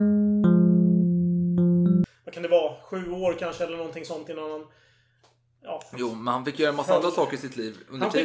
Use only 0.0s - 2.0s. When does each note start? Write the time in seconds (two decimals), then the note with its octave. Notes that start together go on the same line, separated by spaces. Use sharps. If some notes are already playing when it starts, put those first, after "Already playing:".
Already playing: G#3
0.44 F3
1.58 F3
1.86 G3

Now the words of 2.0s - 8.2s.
vad kan det vara, sju år kanske eller någonting sånt innan han... Ja. Jo, men han fick göra en massa andra saker i sitt liv under Han fick